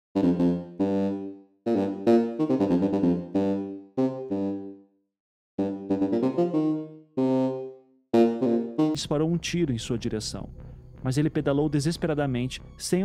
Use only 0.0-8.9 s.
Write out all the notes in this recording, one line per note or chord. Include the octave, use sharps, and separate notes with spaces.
G2
F2
F2
G2
A#2
G2
A#2
D#3
C3
G2
F2
G2
G2
F2
G2
C3
G2
G2
G2
G2
A#2
C3
F3
D#3
C3
A#2
C3
A#2
D#3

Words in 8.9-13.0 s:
disparou um tiro em sua direção, mas ele pedalou desesperadamente, sem